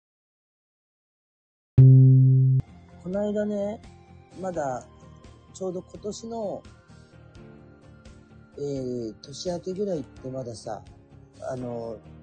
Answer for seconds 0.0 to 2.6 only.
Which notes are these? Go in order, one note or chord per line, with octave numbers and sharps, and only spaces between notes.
C3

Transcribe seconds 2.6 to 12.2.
この間ね、まだ、ちょうど今年のえー、年明けぐらいってまださ、あの、